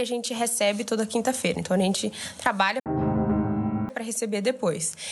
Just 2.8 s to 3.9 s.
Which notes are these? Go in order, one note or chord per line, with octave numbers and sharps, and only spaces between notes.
C3 D#3
A2
G#2 C3
G#2
G#2
A2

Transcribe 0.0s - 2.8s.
e a gente recebe toda quinta-feira. Então, a gente trabalha